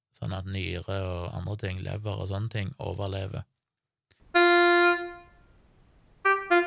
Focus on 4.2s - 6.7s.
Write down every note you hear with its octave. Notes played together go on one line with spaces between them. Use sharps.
F4
G4
F4